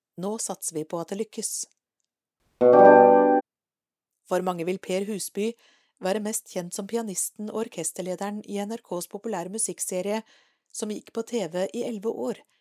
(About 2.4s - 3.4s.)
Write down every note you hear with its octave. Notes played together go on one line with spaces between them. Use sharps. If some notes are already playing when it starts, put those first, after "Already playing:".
B2
D4 G4
G3
D4 G4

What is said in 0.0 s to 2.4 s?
Nå satser vi på at det lykkes.